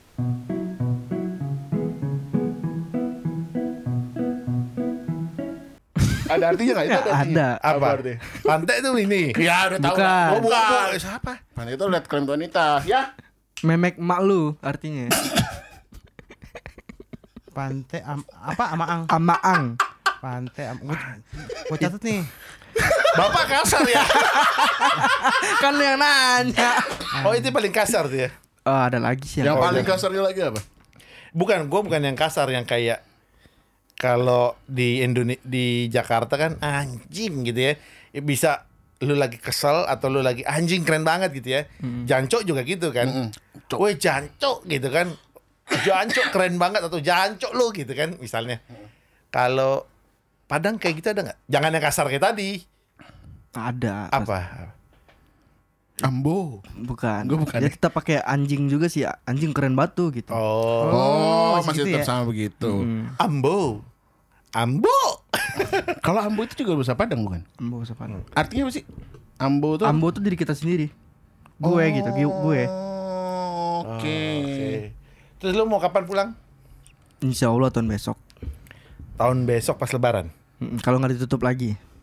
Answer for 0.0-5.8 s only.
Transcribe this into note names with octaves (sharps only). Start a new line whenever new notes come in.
B2
F#3 E4
B2
F#3 E4
C#3
E3 G#3 B3
C#3
E3 G#3 B3
E3
B3 E4
E3
B3 E4
B2
B3 E4
B2
B3 E4
E3
C#4 E4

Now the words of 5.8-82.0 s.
Ada artinya nggak itu? Ya, ada. Apa? artinya? Pantai itu ini. Ya udah tahu. Bukan. Oh, bukan. bukan. Siapa? Pan itu lihat klaim wanita. Ya. Memek mak lu artinya. Pantai am, apa amaang? Amaang. Pantai am, gue, gue catat nih. Bapak kasar ya. kan yang nanya. oh, itu paling kasar tuh ya. Oh, ada lagi sih. Yang ada. paling kasarnya lagi apa? Bukan, gue bukan yang kasar yang kayak kalau di Indonesia di Jakarta kan anjing gitu ya. Bisa lu lagi kesel atau lu lagi anjing keren banget gitu ya. Jancok juga gitu kan. Woi jancok gitu kan. Jancok keren banget atau jancok lu gitu kan misalnya. Kalau Padang kayak gitu ada nggak? Jangan yang kasar kayak tadi. Ada. Apa? Ambo. Bukan. Gua bukan. Ya kita pakai anjing juga sih. Anjing keren batu gitu. Oh, Oh, masih masih gitu tetap ya? sama begitu. ambo. Ambo. Kalau ambo itu juga bahasa Padang bukan? Ambo siapa? Artinya apa sih? Ambo tuh Ambo tuh diri kita sendiri. Gue gitu, gue. gue. Oh, Oke. Oke. Terus lu mau kapan pulang? Insya Allah tahun besok. Tahun besok pas lebaran. Kalau nggak ditutup lagi.